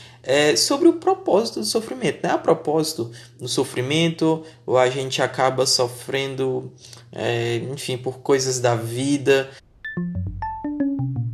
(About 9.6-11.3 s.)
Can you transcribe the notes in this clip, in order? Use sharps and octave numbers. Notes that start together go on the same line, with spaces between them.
A6
F3
F#2
G1
A5
D4
C#4
C3
A#2